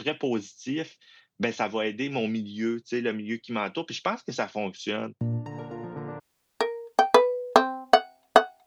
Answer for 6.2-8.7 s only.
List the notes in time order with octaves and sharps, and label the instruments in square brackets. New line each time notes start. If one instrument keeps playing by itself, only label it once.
[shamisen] A#4
G5
B4
C4
F#5
F#5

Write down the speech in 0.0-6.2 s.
très positive, ben ça va aider mon milieu, le milieu qui m'entoure. Puis je pense que ça fonctionne.